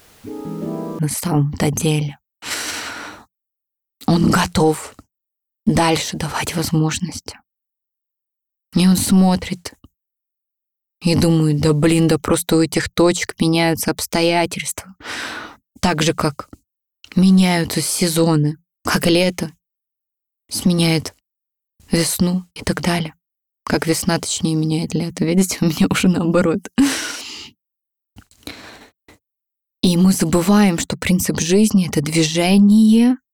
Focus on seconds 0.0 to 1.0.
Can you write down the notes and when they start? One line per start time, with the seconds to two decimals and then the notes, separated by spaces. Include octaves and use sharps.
0.24 B3 C#4 D#4 G#4 A4
0.45 E3 G#3 C4
0.62 E3 G3 A#3 E4 G4 D5